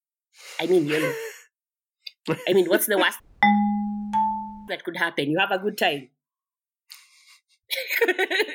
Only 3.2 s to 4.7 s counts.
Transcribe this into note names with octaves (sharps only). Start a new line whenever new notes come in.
G#3
A5